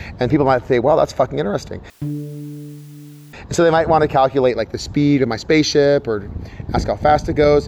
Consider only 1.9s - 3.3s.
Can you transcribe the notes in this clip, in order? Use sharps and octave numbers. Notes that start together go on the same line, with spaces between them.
D3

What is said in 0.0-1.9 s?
And people might say, well, that's fucking interesting.